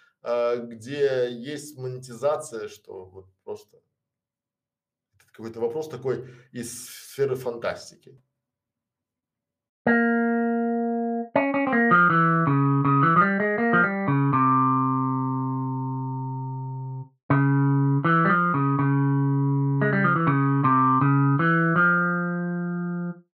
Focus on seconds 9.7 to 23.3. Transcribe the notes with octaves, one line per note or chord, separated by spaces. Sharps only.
A#3
C#4
C#4
C4
A#3
F3
E3
C#3
C#3
E3
F3
G3
G#3
A#3
F3
G3
C#3
C3
C#3
E3
G3
F3
C#3
C#3
G#3
G3
F3
E3
C#3
C3
C#3
E3
F3